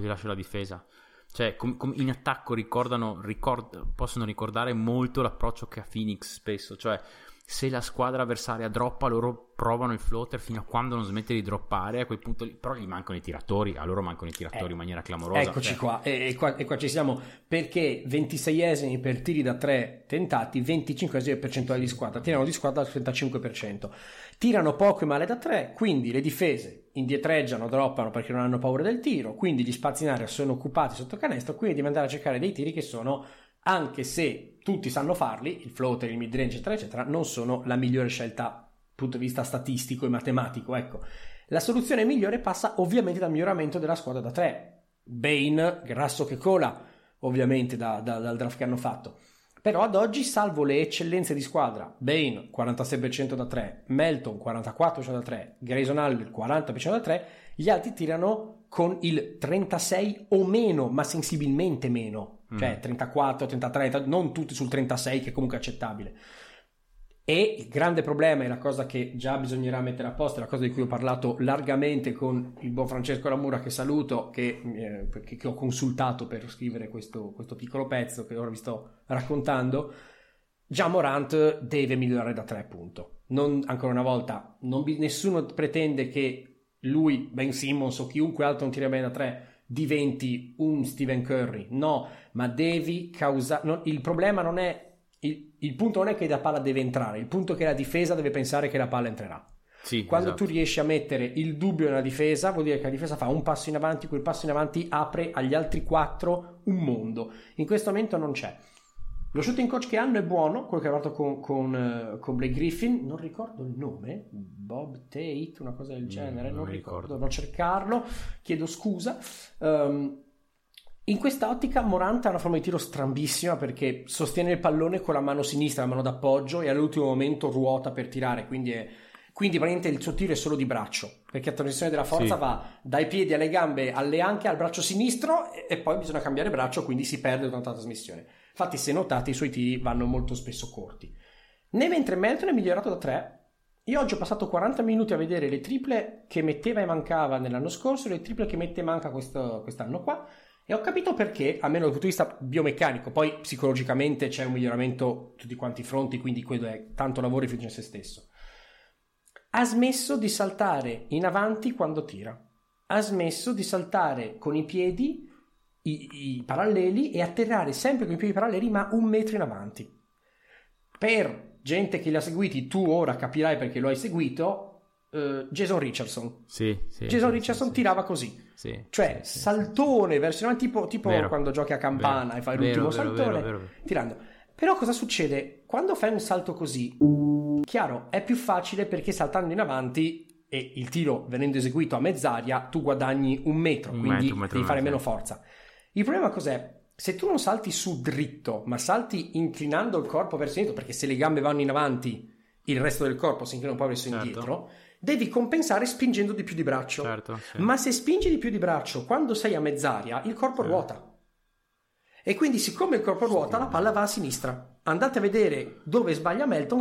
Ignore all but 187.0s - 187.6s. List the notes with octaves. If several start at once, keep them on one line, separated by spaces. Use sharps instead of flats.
D3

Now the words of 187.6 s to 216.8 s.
chiaro, è più facile perché saltando in avanti e il tiro venendo eseguito a mezz'aria, tu guadagni un metro, Un quindi metro, metro devi fare meno forza. Il problema cos'è? Se tu non salti su dritto, ma salti inclinando il corpo verso indietro, perché se le gambe vanno in avanti, il resto del corpo si inclina un po' verso Certo. indietro, devi compensare spingendo di più di braccio. Certo, sì. Ma se spingi di più di braccio quando sei a mezz'aria, il corpo ruota. E quindi, siccome il corpo ruota, la palla va a sinistra. Andate a vedere dove sbaglia Melton,